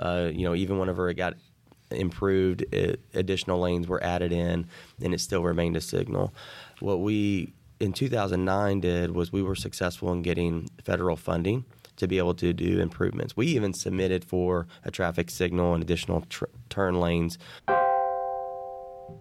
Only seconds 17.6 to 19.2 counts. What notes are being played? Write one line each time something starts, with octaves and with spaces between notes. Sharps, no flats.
G4 C5 F5 G5